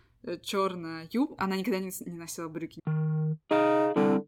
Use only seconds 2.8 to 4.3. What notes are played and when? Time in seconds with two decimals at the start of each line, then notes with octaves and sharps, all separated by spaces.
2.87 D#3
3.51 D#4 G#4 F5
3.96 D3 G3 C4 E4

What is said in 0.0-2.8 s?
э, черная юб, она никогда не, не носила брюки,